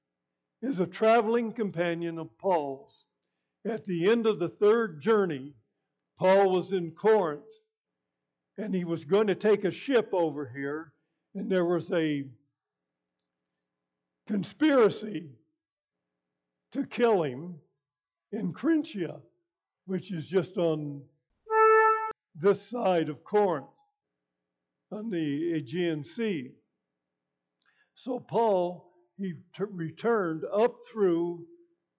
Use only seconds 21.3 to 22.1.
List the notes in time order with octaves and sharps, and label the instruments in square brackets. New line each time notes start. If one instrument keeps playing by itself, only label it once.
[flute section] A4